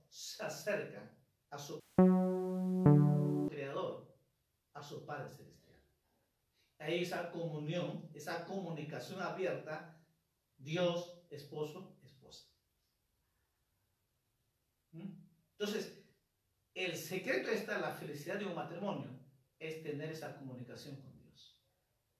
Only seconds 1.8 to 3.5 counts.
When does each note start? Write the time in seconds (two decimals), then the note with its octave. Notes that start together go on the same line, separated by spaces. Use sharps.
1.98 F#3
2.86 D3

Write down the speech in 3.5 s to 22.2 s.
Creador, a su Padre Celestial. Ahí esa comunión, esa comunicación abierta, Dios, esposo, esposa. ¿Mm? Entonces, el secreto está la felicidad de un matrimonio, es tener esa comunicación con Dios.